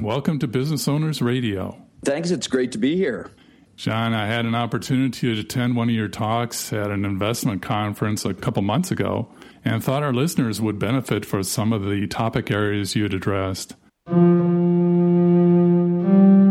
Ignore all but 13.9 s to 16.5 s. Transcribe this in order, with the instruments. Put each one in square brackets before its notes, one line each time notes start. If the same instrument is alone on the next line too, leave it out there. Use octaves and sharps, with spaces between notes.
[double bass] F3
F3
G3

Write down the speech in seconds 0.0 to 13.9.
Welcome to Business Owners Radio. Thanks. It's great to be here. John, I had an opportunity to attend one of your talks at an investment conference a couple months ago and thought our listeners would benefit from some of the topic areas you had addressed.